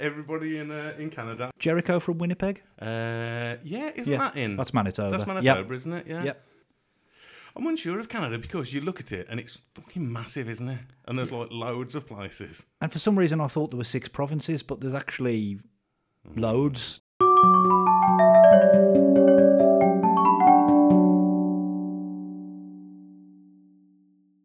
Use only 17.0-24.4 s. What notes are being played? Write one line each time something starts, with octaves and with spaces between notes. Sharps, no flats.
F#4 D6
D6
F#3
C#6
F#4
B5
F#4 A5
G5
F#3
E5
F#3
E5
D5
G3 C#5
D5
G3
C#4
G4 C#5
C#5
G3 D5
G4 E5
F#3 G5
A3 A5
C#6
D4 B5
F#5
D4 G5
D4
F#3